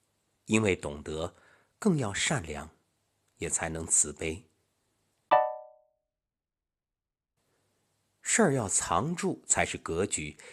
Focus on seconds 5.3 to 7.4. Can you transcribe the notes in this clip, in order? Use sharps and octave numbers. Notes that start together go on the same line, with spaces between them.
D5 D#5 F#5 A5 B5 D6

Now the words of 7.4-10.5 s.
事儿要藏住才是格局，